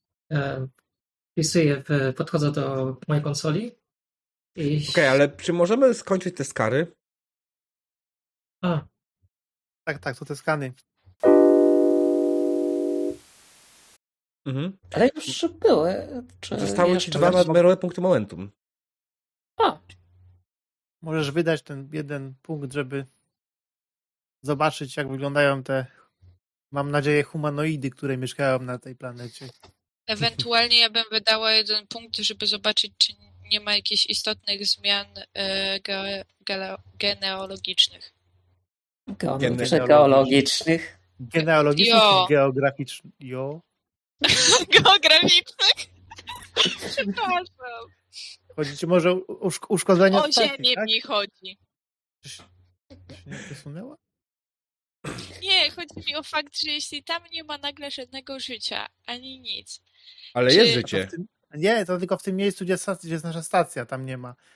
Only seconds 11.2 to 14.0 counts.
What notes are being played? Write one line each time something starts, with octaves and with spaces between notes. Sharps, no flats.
D4 F4 G4 B4 D#5